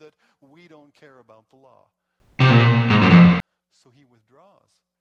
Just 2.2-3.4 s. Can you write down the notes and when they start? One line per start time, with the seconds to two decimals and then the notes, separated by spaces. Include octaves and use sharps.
2.40 C3
2.50 A#2
2.90 G#2
3.02 F#2
3.11 F2